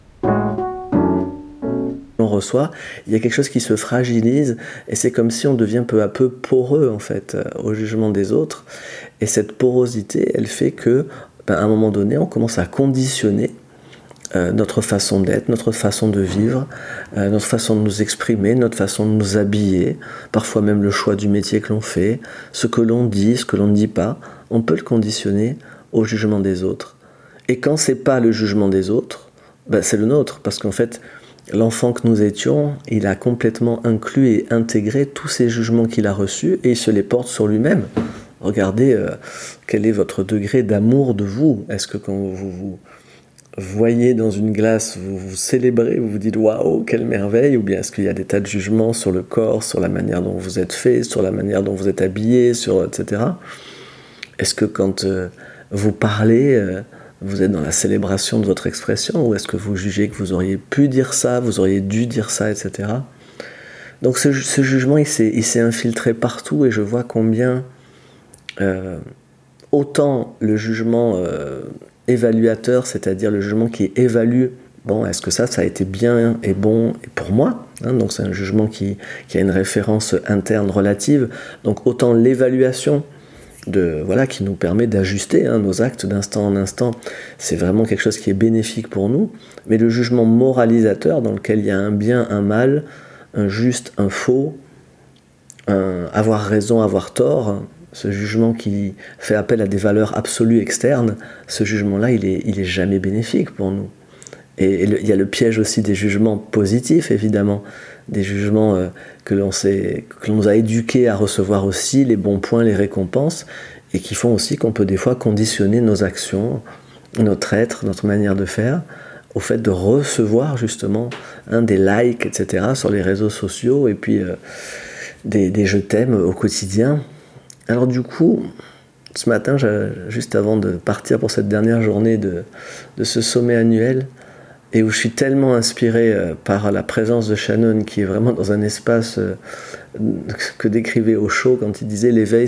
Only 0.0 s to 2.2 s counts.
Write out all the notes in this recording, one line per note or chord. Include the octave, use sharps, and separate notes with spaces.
A1 A2 G#3 F#4
F#4
F#2 E3 A3 C#4 D4 F#4
B2 A3 C#4